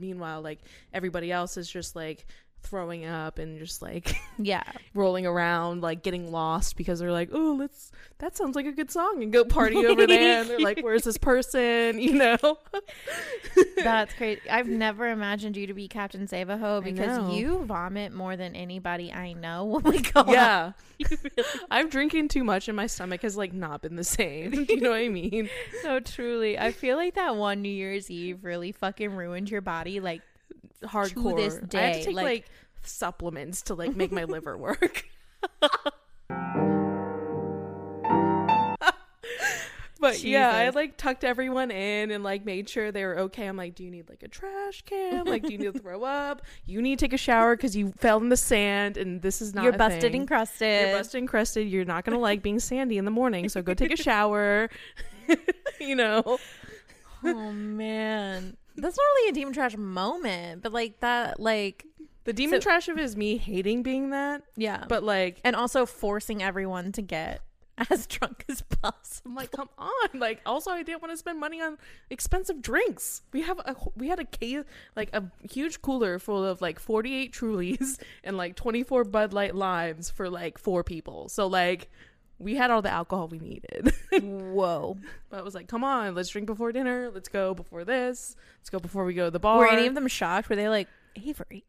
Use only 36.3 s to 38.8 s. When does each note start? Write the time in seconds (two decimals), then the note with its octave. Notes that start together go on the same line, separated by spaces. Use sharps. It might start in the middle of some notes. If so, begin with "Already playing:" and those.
Already playing: C2 C3 F3
36.55 G2 D#3 G3
37.32 G2 D#3 G3
38.04 A5
38.10 G2 E3 G3 A#5
38.49 A5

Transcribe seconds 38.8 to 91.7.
but yeah, I Jesus. like tucked everyone in and like made sure they were okay. I'm like, do you need like a trash can? Like, do you need to throw up? You need to take a shower because you fell in the sand and this is not. you're busted thing. and crusted. You're busted and crusted. You're not gonna like being sandy in the morning, so go take a shower. you know. oh, man. That's not really a demon trash moment, but like that, like, The demon So- trash of it is me hating being that, yeah. but like and also forcing everyone to get as drunk as possible. I'm like, come on! Like, also, I didn't want to spend money on expensive drinks. We have a we had a case like a huge cooler full of like 48 Trulies and like 24 Bud Light Limes for like four people. So like, we had all the alcohol we needed. Whoa. but I was like, come on, let's drink before dinner. Let's go before this. Let's go before we go to the bar. Were any of them shocked? Were they like, Avery?